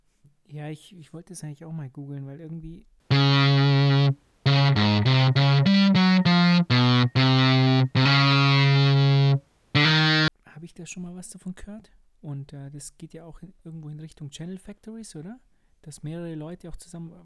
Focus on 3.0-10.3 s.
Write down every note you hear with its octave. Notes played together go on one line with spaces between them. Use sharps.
C#3
C#3
G#2
C3
C#3
G3
F#3
F3
B2
C3
C3
C#3
D3
D#3